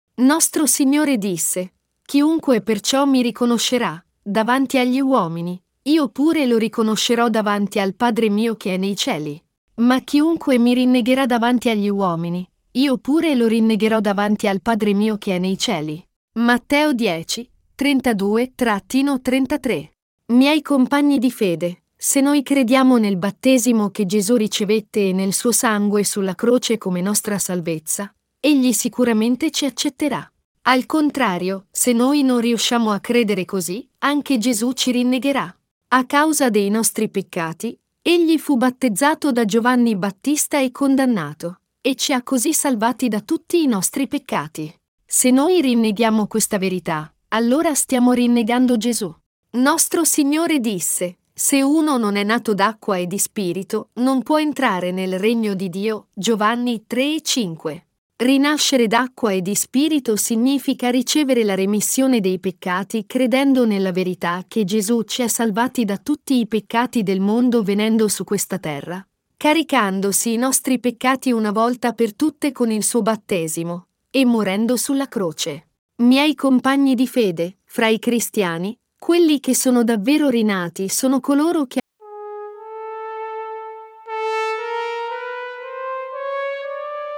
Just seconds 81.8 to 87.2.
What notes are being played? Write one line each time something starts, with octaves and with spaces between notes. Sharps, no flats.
G#4
A4
A4
A#4
B4
C5
C#5
D5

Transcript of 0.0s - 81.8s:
Nostro Signore disse, Chiunque perciò mi riconoscerà, davanti agli uomini, io pure lo riconoscerò davanti al Padre mio che è nei cieli. Ma chiunque mi rinnegherà davanti agli uomini, io pure lo rinnegherò davanti al Padre mio che è nei cieli. Matteo 10, 32-33. Miei compagni di fede, se noi crediamo nel battesimo che Gesù ricevette e nel suo sangue sulla croce come nostra salvezza, egli sicuramente ci accetterà. Al contrario, se noi non riusciamo a credere così, anche Gesù ci rinnegherà. A causa dei nostri peccati, egli fu battezzato da Giovanni Battista e condannato, e ci ha così salvati da tutti i nostri peccati. Se noi rinneghiamo questa verità, allora stiamo rinnegando Gesù. Nostro Signore disse, se uno non è nato d'acqua e di spirito, non può entrare nel regno di Dio. Giovanni 3 e 5. Rinascere d'acqua e di spirito significa ricevere la remissione dei peccati credendo nella verità che Gesù ci ha salvati da tutti i peccati del mondo venendo su questa terra, caricandosi i nostri peccati una volta per tutte con il suo battesimo e morendo sulla croce. Miei compagni di fede, fra i cristiani, quelli che sono davvero rinati sono coloro che